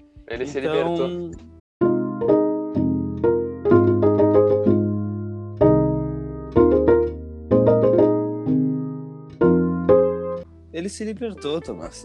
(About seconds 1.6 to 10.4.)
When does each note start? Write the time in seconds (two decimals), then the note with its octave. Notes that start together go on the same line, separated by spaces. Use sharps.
1.81 C3 G#3 D#4 F4
2.21 A#4
2.28 D#4 G#4
2.75 F2 C3 G#3 D#4
3.24 F4 A#4
3.65 G#4
3.71 G#2 G#3 C4 D#4 F4
3.87 F4
4.02 D#4 G#4
4.18 D#4 G#4
4.34 G#4 C5
4.50 G#4 C5
4.66 G#2 G#3 D#4 F4
5.60 C2 C3 D#3 D#4 G#4
6.56 D#2 D#3 C4 D#4 F4 A#4
6.71 G#4 C5
6.88 F4 A#4
7.51 A#2 G#3 C4 D#4 G#4 C5
7.67 A#4 D#5
7.82 G#4 C5
7.93 F4
7.98 D#4 G#4
8.46 C3 D#3 C4
9.41 F2 F3 C4 D#4 F4 A#4
9.89 G#4 C5